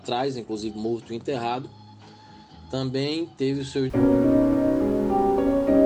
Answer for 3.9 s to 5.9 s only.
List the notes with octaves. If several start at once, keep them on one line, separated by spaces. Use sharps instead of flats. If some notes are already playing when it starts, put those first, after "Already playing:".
B2 A#3 C#4
D#4
D#4
G#3 G#4
G3 G4
C#4 C#5
G3 C#4 D#4 D#5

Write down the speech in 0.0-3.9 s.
trás, inclusive morto e enterrado, também teve os seus